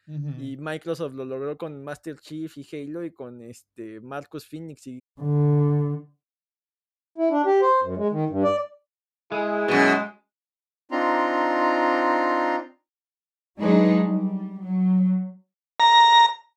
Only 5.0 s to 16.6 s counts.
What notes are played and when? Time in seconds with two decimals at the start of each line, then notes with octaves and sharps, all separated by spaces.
5.21 D3
7.18 E4
7.31 D4
7.46 G4
7.62 C5
7.83 F#2
7.97 G#3
8.12 D#3
8.30 G2
8.44 D5
9.32 G#3 E4 G#4
9.68 F#2 B2 G#3
10.91 C4 D4 D#4 F4 A#5 C6
13.59 F#3 G#3 D4 D#4 G#4 B4
14.04 G3
14.62 F#3
15.80 A#5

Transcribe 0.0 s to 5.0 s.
Y Microsoft lo logró con Master Chief y Halo y con este Marcus Phoenix y